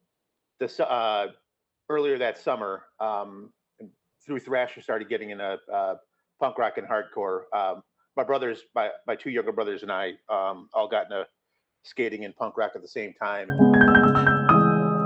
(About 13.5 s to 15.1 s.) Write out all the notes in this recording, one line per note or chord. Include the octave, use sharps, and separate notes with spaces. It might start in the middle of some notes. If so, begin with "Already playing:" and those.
Already playing: C#3 G6
G#3 B3
G#6
G6
E6
G6
C#3 E6
E6
G6
E3 G#3 D#6